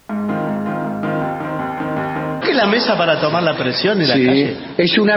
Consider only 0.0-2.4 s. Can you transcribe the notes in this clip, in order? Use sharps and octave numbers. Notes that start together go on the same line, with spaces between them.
G#2
D#3 C4 F4
G#2
D#3 C4 F4
G#2
D#3 C4 F4
D#2
D#3 C4
D#2
D#3 C4
D#2
D#3 C4